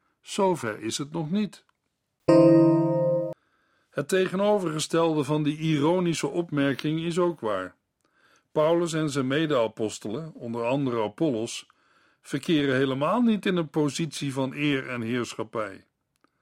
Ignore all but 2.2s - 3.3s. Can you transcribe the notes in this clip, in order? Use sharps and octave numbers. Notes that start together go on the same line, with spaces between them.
D3 E3 E4 C5 D#5 A#5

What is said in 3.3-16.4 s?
Het tegenovergestelde van die ironische opmerking is ook waar. Paulus en zijn mede-apostelen, onder andere Apollos, verkeren helemaal niet in een positie van eer en heerschappij.